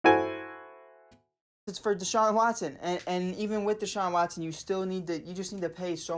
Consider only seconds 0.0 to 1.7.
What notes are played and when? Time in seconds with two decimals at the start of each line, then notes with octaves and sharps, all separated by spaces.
0.04 E4 F#4 A4 C5 G#5